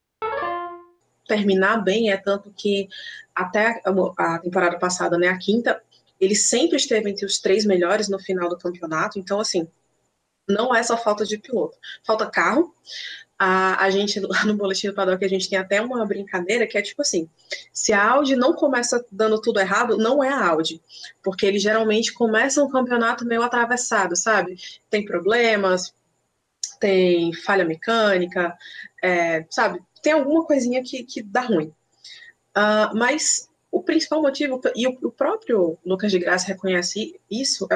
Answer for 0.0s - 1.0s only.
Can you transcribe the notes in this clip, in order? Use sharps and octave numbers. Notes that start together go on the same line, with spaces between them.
A4
A#4
C#5
D5
F4